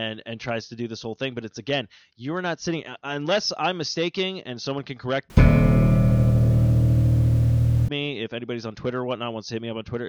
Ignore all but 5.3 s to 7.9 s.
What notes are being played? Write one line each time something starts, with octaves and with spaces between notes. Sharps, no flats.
D#1 C3